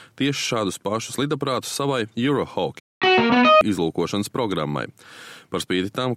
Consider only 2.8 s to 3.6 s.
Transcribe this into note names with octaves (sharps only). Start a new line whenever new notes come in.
F#4
A#3
B3
D#5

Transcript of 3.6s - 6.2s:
izlūkošanas programmai. Par spīti tam,